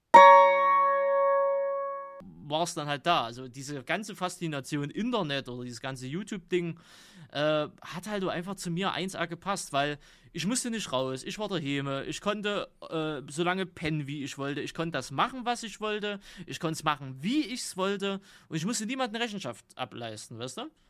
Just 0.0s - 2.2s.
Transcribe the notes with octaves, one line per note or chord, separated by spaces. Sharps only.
C#5 A#5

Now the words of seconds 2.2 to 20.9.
war es dann halt da. Also diese ganze Faszination Internet oder dieses ganze YouTube-Ding äh, hat halt einfach zu mir 1A gepasst, weil ich musste nicht raus, ich war daheim, ich konnte äh, so lange pennen, wie ich wollte, ich konnte das machen, was ich wollte, ich konnte es machen, wie ich es wollte und ich musste niemanden Rechenschaft ableisten, weißt du?